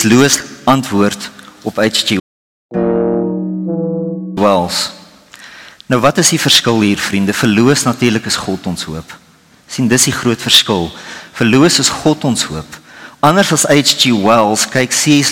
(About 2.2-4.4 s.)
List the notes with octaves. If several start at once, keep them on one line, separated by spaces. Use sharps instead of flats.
A#2 F#3 D#4
E3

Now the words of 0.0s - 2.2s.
Lewis antwoord op H.G.